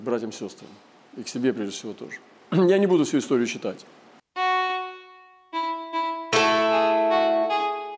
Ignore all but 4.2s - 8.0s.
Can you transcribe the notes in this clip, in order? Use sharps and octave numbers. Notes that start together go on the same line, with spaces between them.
F#4
E4
E4
A3 E4 F#4 A4
G#4
F#4
G#4